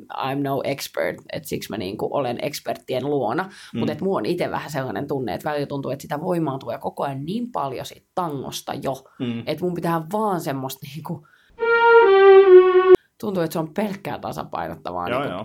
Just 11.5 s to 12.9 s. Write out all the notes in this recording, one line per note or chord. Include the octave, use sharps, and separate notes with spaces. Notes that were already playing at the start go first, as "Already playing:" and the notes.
A#4
G4
F#4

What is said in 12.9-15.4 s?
tuntuu, että se on pelkkää tasapainottavaa Joo, niin joo.